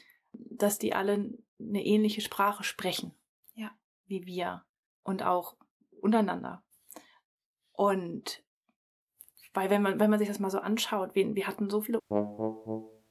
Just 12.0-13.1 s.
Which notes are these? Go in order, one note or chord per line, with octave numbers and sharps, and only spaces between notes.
G#2
A2
A2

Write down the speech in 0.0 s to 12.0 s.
Dass die alle eine ähnliche Sprache sprechen. Ja. Wie wir. Und auch untereinander. Und weil wenn man, wenn man sich das mal so anschaut, wir, wir hatten so viele